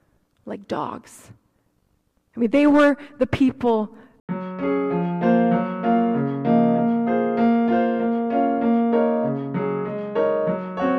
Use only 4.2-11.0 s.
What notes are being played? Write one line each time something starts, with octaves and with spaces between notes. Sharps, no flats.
F#3
C#4 G#4
F3
A#3 F4 C5
F#3
A#3 F4
C#3
F3 A#3 D#4
A#3
F4 G#4 C5
A#3
F4 C5
A#3
C#4 F4
A#3
D#4 A#4 C#5
C#3
F#3 C#4 G#4
G#3
D#4 A#4 C#5
F#3
C4 F#4 C#5